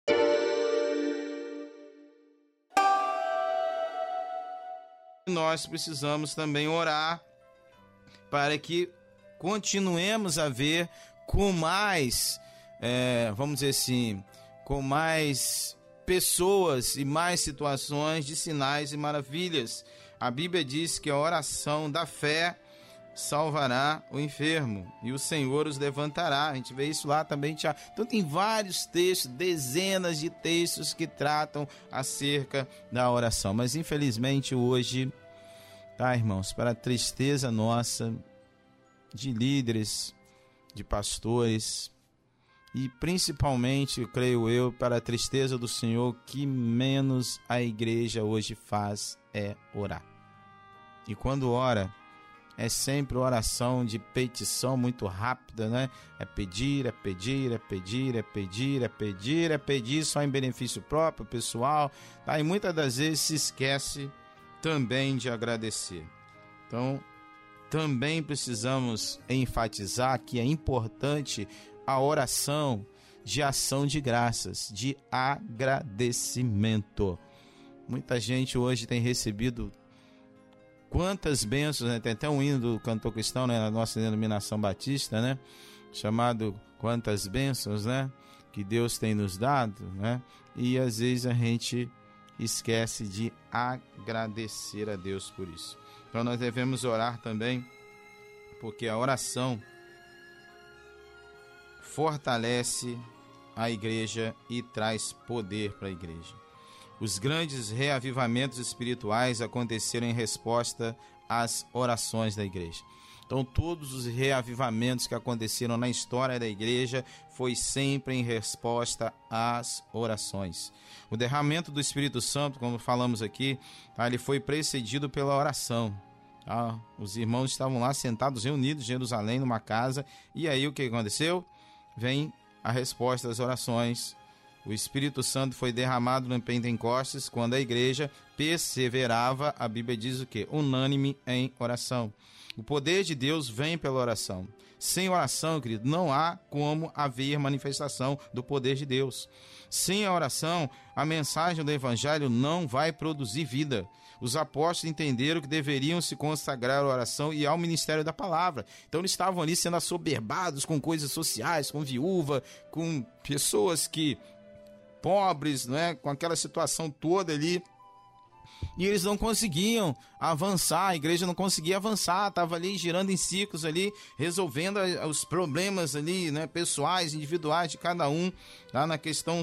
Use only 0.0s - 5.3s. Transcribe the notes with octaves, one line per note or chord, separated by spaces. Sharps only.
D4 F4 G4 A4 A#4 D5
G4 E5 F#5